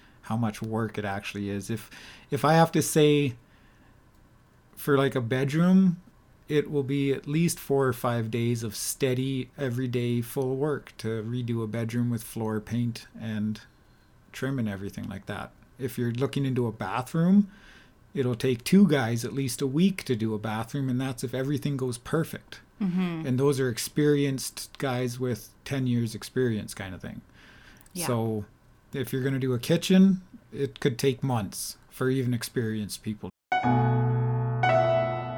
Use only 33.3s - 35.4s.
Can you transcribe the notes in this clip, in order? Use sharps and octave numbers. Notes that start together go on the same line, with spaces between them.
F#5
B1 B2 A3 G#5
F#5
E5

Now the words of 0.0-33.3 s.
how much work it actually is. If if I have to say for like a bedroom, it will be at least 4 or 5 days of steady everyday full work to redo a bedroom with floor paint and trim and everything like that. If you're looking into a bathroom, it'll take two guys at least a week to do a bathroom, and that's if everything goes perfect. Mm-hmm. And those are experienced guys with 10 years experience, kind of thing. Yeah. So if you're going to do a kitchen, it could take months for even experienced people